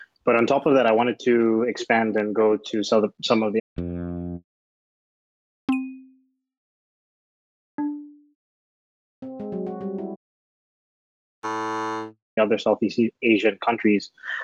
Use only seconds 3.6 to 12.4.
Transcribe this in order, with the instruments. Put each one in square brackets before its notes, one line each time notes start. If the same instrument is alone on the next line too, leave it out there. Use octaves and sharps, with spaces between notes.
[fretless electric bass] F2
[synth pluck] C4 D#7
[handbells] D4
[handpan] C4
G#3
F#3
F#4
G3
E4
[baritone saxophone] A2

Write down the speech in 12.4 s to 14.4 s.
other Southeast Asian countries.